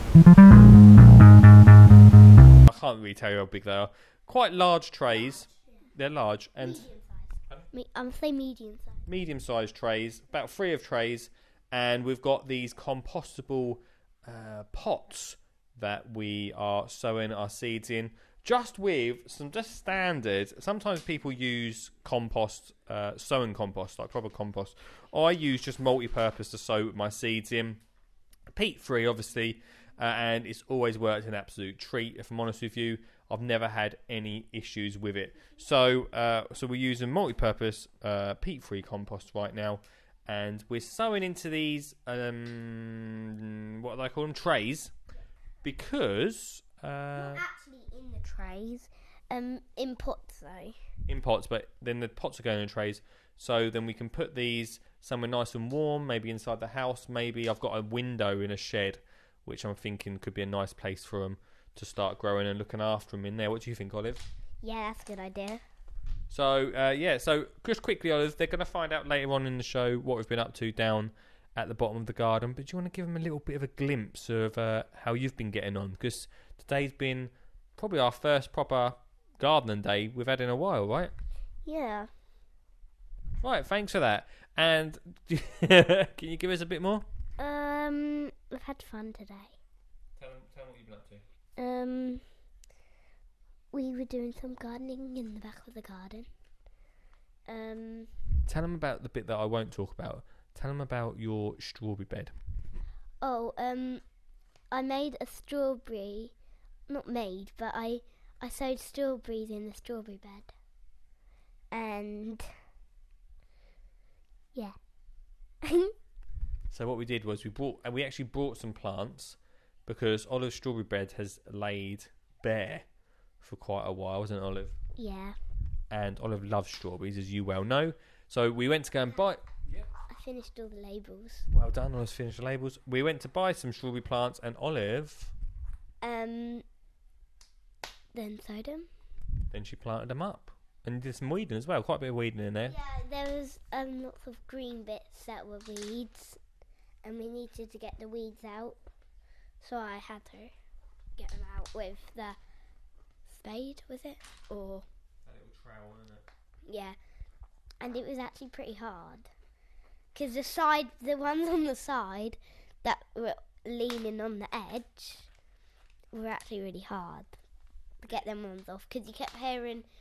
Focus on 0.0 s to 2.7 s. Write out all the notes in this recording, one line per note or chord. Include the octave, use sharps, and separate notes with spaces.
E3
F3
G3
A#1 G#3
G#2
A#1
G#2
G#2
G#2
G#2
G#2
C2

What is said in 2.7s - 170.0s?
I can't really tell you how big they are. Quite large trays. They're large and Medium size. Me, I'm say medium size. medium sized trays, about three of trays. And we've got these compostable uh, pots that we are sowing our seeds in. Just with some just standard. Sometimes people use compost, uh, sowing compost, like proper compost. I use just multi-purpose to sow my seeds in. Peat free, obviously, uh, and it's always worked an absolute treat. If I'm honest with you, I've never had any issues with it. So, uh, so we're using multi-purpose uh, peat-free compost right now, and we're sowing into these um, what do they call them trays because uh, Not actually in the trays. Um, in pots though. in pots, but then the pots are going in trays. So then we can put these somewhere nice and warm, maybe inside the house. Maybe I've got a window in a shed, which I'm thinking could be a nice place for them to start growing and looking after them in there. What do you think, Olive? Yeah, that's a good idea. So uh, yeah, so just quickly, Olive, they're going to find out later on in the show what we've been up to down at the bottom of the garden. But do you want to give them a little bit of a glimpse of uh, how you've been getting on? Because today's been probably our first proper gardening day we've had in a while, right? Yeah. Right, thanks for that. And can you give us a bit more? Um, I've had fun today. Tell them, tell them what you've been up to. Um, we were doing some gardening in the back of the garden. Um, Tell them about the bit that I won't talk about. Tell them about your strawberry bed. oh, um, I made a strawberry, not made, but I I sowed strawberries in the strawberry bed, and yeah. So what we did was we brought and we actually brought some plants because Olive's strawberry bed has laid bare for quite a while, hasn't it, Olive? yeah, And Olive loves strawberries, as you well know. So we went to go and buy. I finished all the labels. Well done, Olive's finished the labels. We went to buy some strawberry plants, and Olive Um, then sowed them. then she planted them up and did some weeding as well. Quite a bit of weeding in there. Yeah, there was um lots of green bits that were weeds, and we needed to get the weeds out. So I had to get them out with the spade, was it? Or That little trowel, isn't it? yeah, and it was actually pretty hard because the side, the ones on the side that were leaning on the edge, were actually really hard to get them ones off because you kept hearing